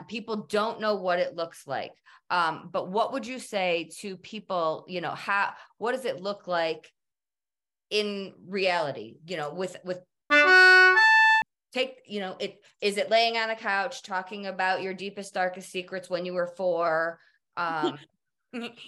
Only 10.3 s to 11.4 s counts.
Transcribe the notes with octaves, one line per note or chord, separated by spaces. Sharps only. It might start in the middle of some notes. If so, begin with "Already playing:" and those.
D4
F#4
A5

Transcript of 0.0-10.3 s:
People don't know what it looks like. Um, but what would you say to people, you know, how, what does it look like in reality, you know, with, with,